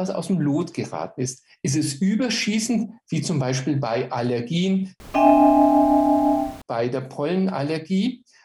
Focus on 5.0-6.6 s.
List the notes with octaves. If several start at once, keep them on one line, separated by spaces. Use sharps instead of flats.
C4 D4 D#5 E5 G5 G#5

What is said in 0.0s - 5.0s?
was aus dem Lot geraten ist. Ist es überschießend, wie zum Beispiel bei Allergien,